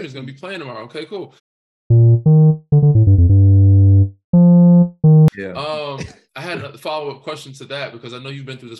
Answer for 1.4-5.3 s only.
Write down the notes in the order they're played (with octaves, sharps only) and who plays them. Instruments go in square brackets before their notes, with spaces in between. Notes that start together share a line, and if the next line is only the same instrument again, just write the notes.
[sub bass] A#2
D#3
D3
D3
A2
G2
F2
G2
F3
D#3